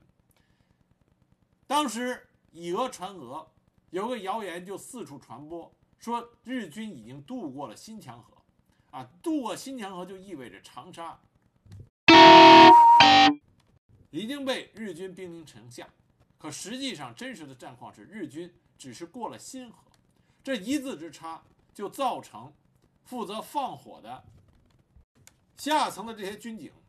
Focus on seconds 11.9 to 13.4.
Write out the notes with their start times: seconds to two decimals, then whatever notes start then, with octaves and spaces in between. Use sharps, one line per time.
12.10 E4 F#4 A#5
13.01 D3 G5